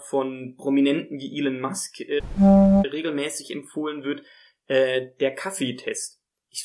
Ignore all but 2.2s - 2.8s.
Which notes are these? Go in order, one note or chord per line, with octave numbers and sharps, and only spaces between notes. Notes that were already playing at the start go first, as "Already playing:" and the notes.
G3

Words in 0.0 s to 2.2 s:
von Prominenten wie Elon Musk äh,